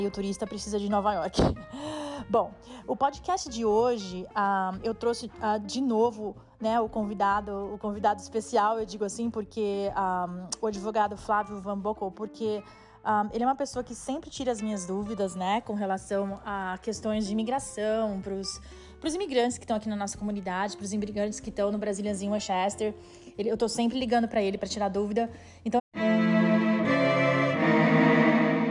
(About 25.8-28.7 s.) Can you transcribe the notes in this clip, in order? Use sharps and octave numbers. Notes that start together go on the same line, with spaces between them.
F3 A3 E4
C#3 F3 C5 D5 E5
D#3 E3 A3 A#3 C4 D#4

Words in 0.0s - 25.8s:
E o turista precisa de Nova York. Bom, o podcast de hoje uh, eu trouxe uh, de novo, né? O convidado, o convidado especial, eu digo assim, porque um, ah, o advogado Flávio Van Bockel, porque um, ele é uma pessoa que sempre tira as minhas dúvidas, né, com relação a questões de imigração, para os imigrantes que estão aqui na nossa comunidade, para os imigrantes que estão no Brasilianzinho Westchester. Ele, eu estou sempre ligando para ele para tirar dúvida. Então